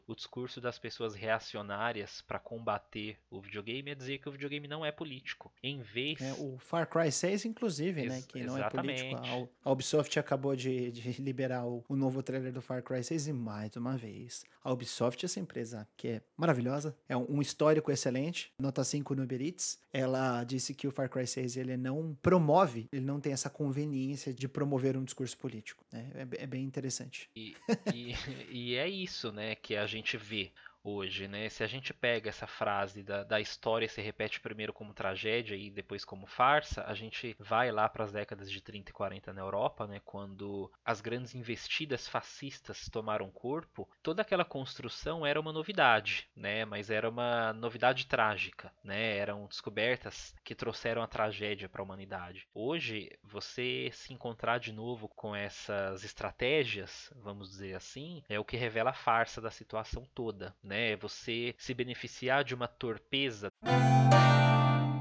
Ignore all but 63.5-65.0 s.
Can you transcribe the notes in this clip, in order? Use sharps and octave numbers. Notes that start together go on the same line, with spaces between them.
C3 A3 B3 F4 G5
C4 D4 D#4 F4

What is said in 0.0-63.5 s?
o discurso das pessoas reacionárias para combater o videogame é dizer que o videogame não é político. Em vez. É, o Far Cry 6, inclusive, Ex né? Que não exatamente. é político. A Ubisoft acabou de, de liberar o, o, novo trailer do Far Cry 6 e mais uma vez. A Ubisoft, essa empresa que é maravilhosa, é um, um histórico excelente, nota 5 no Uber Eats. Ela disse que o Far Cry 6 ele não promove, ele não tem essa conveniência de promover um discurso político. Né? É, é bem interessante. E, e, e é isso, né, que a gente vê hoje, né? Se a gente pega essa frase da, da história se repete primeiro como tragédia e depois como farsa, a gente vai lá para as décadas de 30 e 40 na Europa, né? Quando as grandes investidas fascistas tomaram corpo, toda aquela construção era uma novidade, né? Mas era uma novidade trágica, né? Eram descobertas que trouxeram a tragédia para a humanidade. Hoje, você se encontrar de novo com essas estratégias, vamos dizer assim, é o que revela a farsa da situação toda, né? Né? Você se beneficiar de uma torpeza